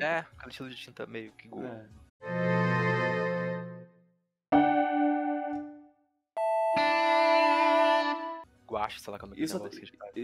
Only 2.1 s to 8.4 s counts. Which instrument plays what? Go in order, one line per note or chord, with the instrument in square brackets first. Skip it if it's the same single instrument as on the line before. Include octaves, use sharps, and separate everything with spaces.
[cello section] B2 F3 A4 C5 D#5
[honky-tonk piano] D4 F#5 G5
[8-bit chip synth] E5 A5
[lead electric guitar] D4 [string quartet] E4